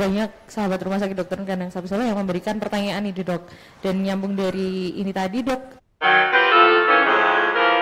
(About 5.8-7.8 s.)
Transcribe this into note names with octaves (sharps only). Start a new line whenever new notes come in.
D#3 F#3
C4 F4 G4 A#4 B4
D#2 A2 F3 A3 F4 A4
D#3 E3 A#3 C#4
F2 A2 G#3
E3 F3 A#4